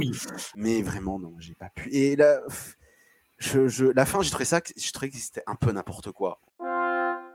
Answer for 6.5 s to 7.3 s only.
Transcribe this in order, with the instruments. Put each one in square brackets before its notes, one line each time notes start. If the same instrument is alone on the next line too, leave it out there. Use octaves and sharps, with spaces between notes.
[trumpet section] C4 F4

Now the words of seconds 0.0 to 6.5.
Oui. Mais vraiment, non, j'ai pas pu. Et là, je, je, la fin, j'ai trouvé ça, je trouvais que c'était un peu n'importe quoi.